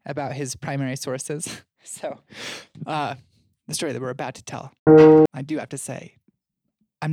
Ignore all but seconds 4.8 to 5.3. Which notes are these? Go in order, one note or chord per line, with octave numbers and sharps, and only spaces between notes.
D#3 A#4